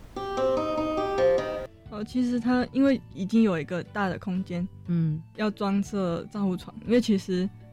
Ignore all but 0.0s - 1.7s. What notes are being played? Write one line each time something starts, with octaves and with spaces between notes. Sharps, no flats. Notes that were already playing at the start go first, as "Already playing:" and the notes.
G4
C4
D#4
D#4
G4
F3
D#3